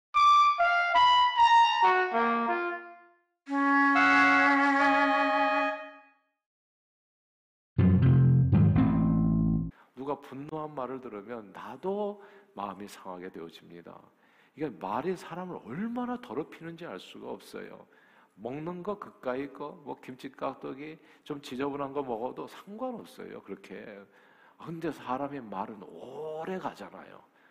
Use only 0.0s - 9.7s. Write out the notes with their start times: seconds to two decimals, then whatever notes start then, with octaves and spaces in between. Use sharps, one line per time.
0.15 D6
0.59 F5
0.95 B5
1.37 A#5
1.83 F#4
2.13 A#3
2.48 F4
3.46 C#4
3.95 F5 F#5 E6
4.79 D#5 G#5
7.78 F#2 B2 F3
8.02 F2 C3
8.52 F2 G#2 D#3 F#3
8.75 A1 C4